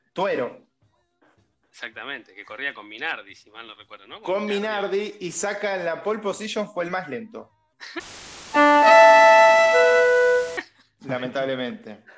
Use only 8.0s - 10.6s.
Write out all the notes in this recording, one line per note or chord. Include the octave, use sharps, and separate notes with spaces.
D4 A5
E5
B4